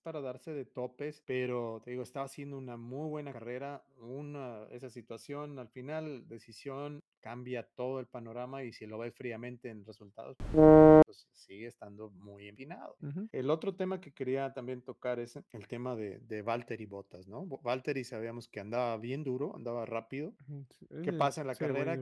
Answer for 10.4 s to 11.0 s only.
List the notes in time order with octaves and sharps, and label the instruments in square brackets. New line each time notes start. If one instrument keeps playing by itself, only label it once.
[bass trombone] D#3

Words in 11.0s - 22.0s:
pues sigue estando muy empinado. El otro tema que quería también tocar es el tema de, de Valtteri Bottas, ¿no? Valtteri sabíamos que andaba bien duro, andaba rápido. Sí, ¿Qué ese- pasa en la sí, carrera?